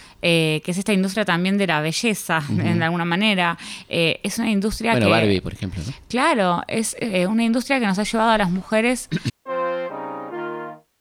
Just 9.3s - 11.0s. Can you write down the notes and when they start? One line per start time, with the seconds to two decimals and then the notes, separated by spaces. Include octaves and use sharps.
9.46 F3 C4 F4 C5
9.88 C#3 G3 C4 D#4
10.30 D#3 A#3 F4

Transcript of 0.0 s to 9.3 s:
eh, que es esta industria también de la belleza, en de alguna manera. Eh, es una industria Bueno, que... Barbie, por ejemplo, ¿no? Claro, es eh, una industria que nos ha llevado a las mujeres